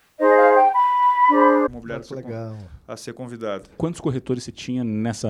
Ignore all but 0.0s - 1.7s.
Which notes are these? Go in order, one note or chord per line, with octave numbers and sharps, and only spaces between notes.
D#4 G#4 C5 D#5
F5
G5
B5
D4 G#4 C5